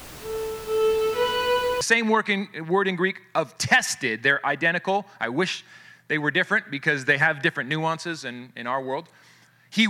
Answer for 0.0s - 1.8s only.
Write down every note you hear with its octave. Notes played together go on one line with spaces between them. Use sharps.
A4
A4
B4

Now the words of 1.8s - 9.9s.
same word in, word in Greek of tested. They're identical. I wish they were different because they have different nuances in, in our world. He